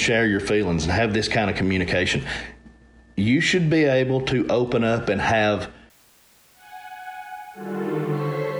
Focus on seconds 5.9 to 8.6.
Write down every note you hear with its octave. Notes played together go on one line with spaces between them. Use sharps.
F#5 G#5
D3 D#3 G3 F4 F#4 A4
A4 C5 C#5 C#6 B6 C7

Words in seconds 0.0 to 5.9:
share your feelings and have this kind of communication. You should be able to open up and have